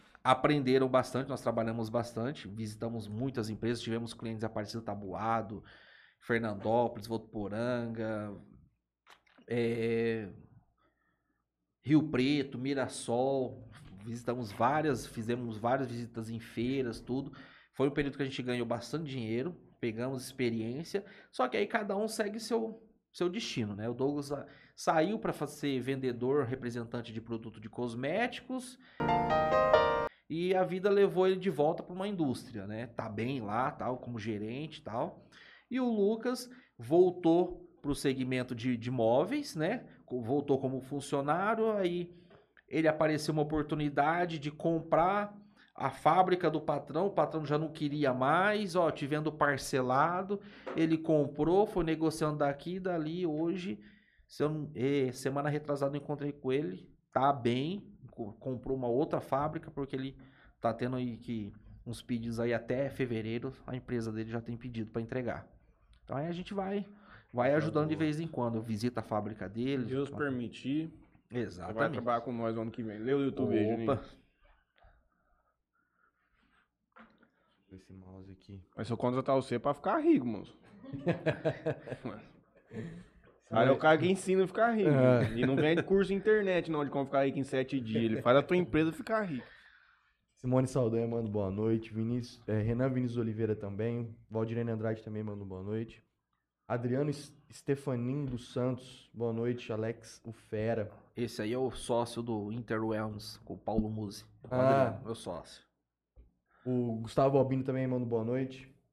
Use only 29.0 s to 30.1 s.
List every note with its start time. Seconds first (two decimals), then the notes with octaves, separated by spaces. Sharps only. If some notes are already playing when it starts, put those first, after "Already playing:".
Already playing: D2 D3 F3 A#3 D4 A#4
29.08 F5 A5
29.30 D#5 G5
29.52 C5 D#5
29.73 A#4 D5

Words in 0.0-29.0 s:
aprenderam bastante, nós trabalhamos bastante, visitamos muitas empresas, tivemos clientes a partir do Tabuado, Fernandópolis, Votuporanga, é, Rio Preto, Mirassol, visitamos várias, fizemos várias visitas em feiras, tudo. Foi um período que a gente ganhou bastante dinheiro, pegamos experiência, só que aí cada um segue seu seu destino, né? O Douglas ah, saiu para ser vendedor, representante de produto de cosméticos,